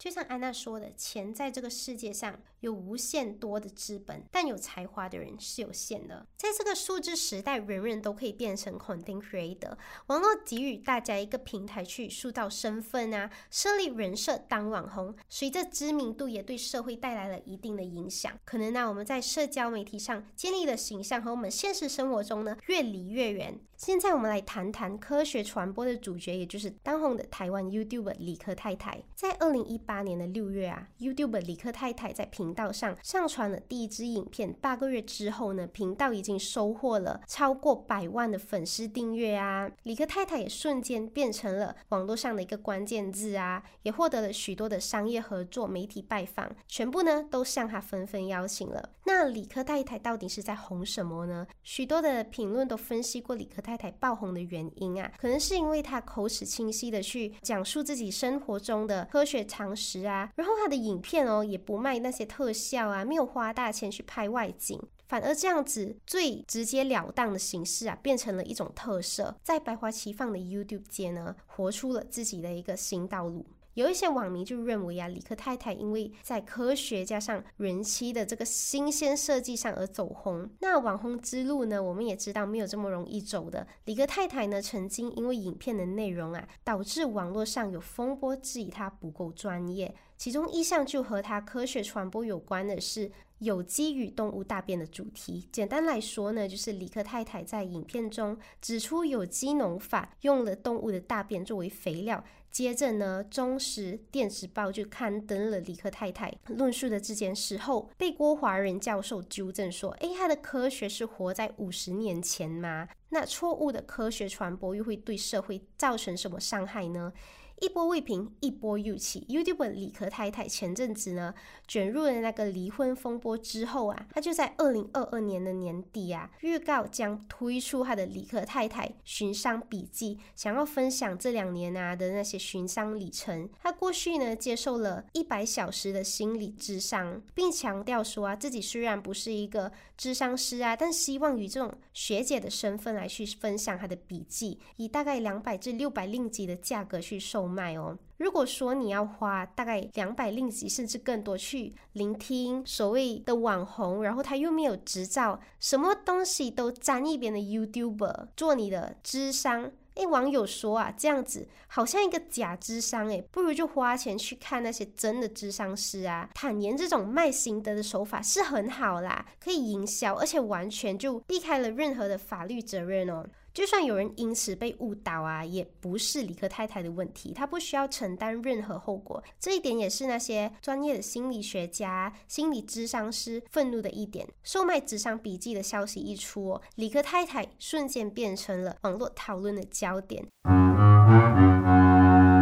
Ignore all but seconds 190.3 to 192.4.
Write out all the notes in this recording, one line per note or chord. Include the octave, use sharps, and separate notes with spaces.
F#2
G#2
A#2
F#2
F#2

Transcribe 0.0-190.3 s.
就像安娜说的，钱在这个世界上有无限多的资本，但有才华的人是有限的。在这个数字时代，人人都可以变成 content creator，网络给予大家一个平台去塑造身份啊，设立人设当网红，随着知名度也对社会带来了一定的影响。可能呢，我们在社交媒体上建立的形象和我们现实生活中呢越离越远。现在我们来谈谈科学传播的主角，也就是当红的台湾 YouTuber 理科太太。在二零一八年的六月啊，YouTuber 理科太太在频道上上传了第一支影片。八个月之后呢，频道已经收获了超过百万的粉丝订阅啊。理科太太也瞬间变成了网络上的一个关键字啊，也获得了许多的商业合作、媒体拜访，全部呢都向他纷纷邀请了，那理科太太到底是在红什么呢？许多的评论都分析过理科太太爆红的原因啊，可能是因为她口齿清晰的去讲述自己生活中的科学常识啊，然后她的影片哦也不卖那些特效啊，没有花大钱去拍外景。反而这样子最直截了当的形式啊，变成了一种特色，在百花齐放的 YouTube 界呢，活出了自己的一个新道路。有一些网民就认为啊，李克太太因为在科学加上人妻的这个新鲜设计上而走红。那网红之路呢，我们也知道没有这么容易走的。李克太太呢，曾经因为影片的内容啊，导致网络上有风波质疑她不够专业。其中一项就和他科学传播有关的是有机与动物大便的主题。简单来说呢，就是李克太太在影片中指出有机农法用了动物的大便作为肥料。接着呢，中时电子报就刊登了李克太太论述的这件事后，被郭华仁教授纠正说：“诶，他的科学是活在五十年前吗？那错误的科学传播又会对社会造成什么伤害呢？”一波未平，一波又起。YouTube 李克太太前阵子呢，卷入了那个离婚风波之后啊，她就在二零二二年的年底啊，预告将推出她的李克太太寻伤笔记，想要分享这两年啊的那些寻伤里程。她过去呢，接受了一百小时的心理智商，并强调说啊，自己虽然不是一个智商师啊，但希望以这种学姐的身份来去分享他的笔记，以大概两百至六百令吉的价格去售。卖哦。如果说你要花大概两百令吉甚至更多去聆听所谓的网红，然后他又没有执照，什么东西都沾一边的 YouTuber 做你的智商，诶，网友说啊，这样子好像一个假智商，诶，不如就花钱去看那些真的智商师啊。坦言这种卖心得的手法是很好啦，可以营销，而且完全就避开了任何的法律责任哦。就算有人因此被误导啊，也不是李克太太的问题，他不需要承担任何后果。这一点也是那些专业的心理学家、心理智商师愤怒的一点。售卖智商笔记的消息一出，哦李克太太瞬间变成了网络讨论的焦点。